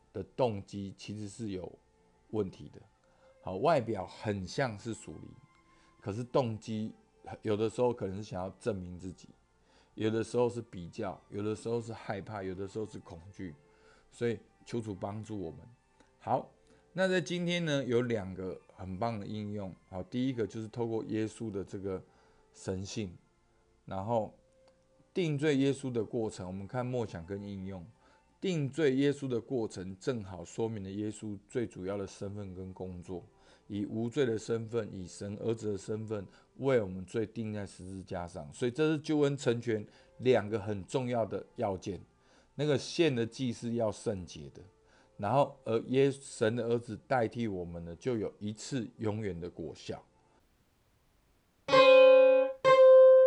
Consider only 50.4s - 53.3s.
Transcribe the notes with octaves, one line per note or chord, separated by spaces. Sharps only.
C#4 C5
C5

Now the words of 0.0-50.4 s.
的动机其实是有问题的。好，外表很像是属灵，可是动机有的时候可能是想要证明自己，有的时候是比较，有的时候是害怕，有的时候是恐惧。所以求主帮助我们。好，那在今天呢，有两个很棒的应用。好，第一个就是透过耶稣的这个神性，然后定罪耶稣的过程，我们看默想跟应用。定罪耶稣的过程，正好说明了耶稣最主要的身份跟工作，以无罪的身份，以神儿子的身份为我们罪定在十字架上。所以这是救恩成全两个很重要的要件。那个献的祭是要圣洁的，然后而耶神的儿子代替我们呢，就有一次永远的果效。